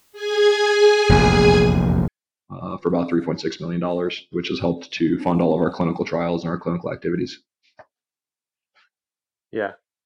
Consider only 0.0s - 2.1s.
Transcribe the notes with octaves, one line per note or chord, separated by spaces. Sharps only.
G#4 G#5
F1 A#1 E2